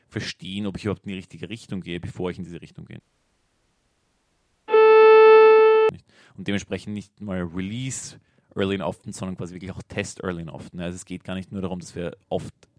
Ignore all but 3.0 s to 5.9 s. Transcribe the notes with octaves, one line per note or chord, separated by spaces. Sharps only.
A4